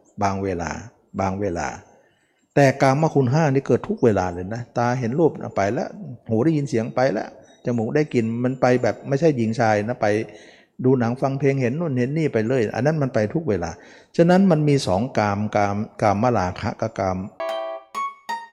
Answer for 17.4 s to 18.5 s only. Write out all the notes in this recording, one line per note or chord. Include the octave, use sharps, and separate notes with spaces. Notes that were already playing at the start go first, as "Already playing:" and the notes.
Already playing: E4 G4 C#5
G5
C#6
A#5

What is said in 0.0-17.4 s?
บางเวลาบางเวลาแต่กามคุณห้านี่เกิดทุกเวลาเลยนะ ตาเห็นรูปไปแล้วหูได้ยินเสียงไปแล้วจมูกได้กลิ่นมันไปแบบไม่ใช่หญิงชายนะไปดูหนังฟังเพลงเห็นนู่นเห็นนี่ไปเลย อันนั้นมันไปทุกเวลาฉะนั้นมันมีสองกามกามกามมาลาคะกับกาม